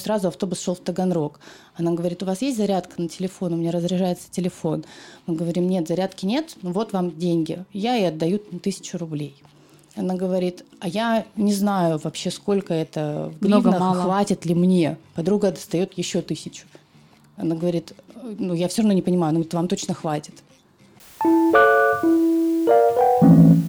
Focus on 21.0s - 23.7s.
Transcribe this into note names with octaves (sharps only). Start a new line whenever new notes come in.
E4 A5
A4 C#5 F5 D6 F#6
E4
A#4 D5 F5
B4 F#5 G5
E3 F3 A3 C4 C#4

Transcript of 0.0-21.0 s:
сразу автобус шел в Таганрог. Она говорит, у вас есть зарядка на телефон? У меня разряжается телефон. Мы говорим, нет, зарядки нет, ну вот вам деньги. Я ей отдаю тысячу рублей. Она говорит, а я не знаю вообще, сколько это в гривнах, Много, мало. хватит ли мне. Подруга достает еще тысячу. Она говорит, ну я все равно не понимаю, ну вам точно хватит.